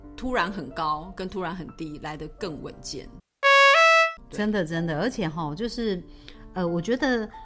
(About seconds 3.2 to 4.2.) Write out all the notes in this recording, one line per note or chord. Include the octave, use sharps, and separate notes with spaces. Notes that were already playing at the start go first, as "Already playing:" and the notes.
C#5
E5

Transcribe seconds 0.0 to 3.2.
突然很高跟突然很低来得更稳健。